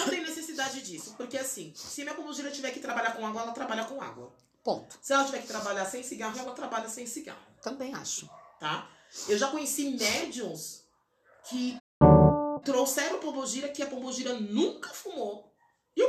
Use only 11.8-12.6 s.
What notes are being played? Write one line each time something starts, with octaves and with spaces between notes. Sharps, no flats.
D#2 D3 F#3 D4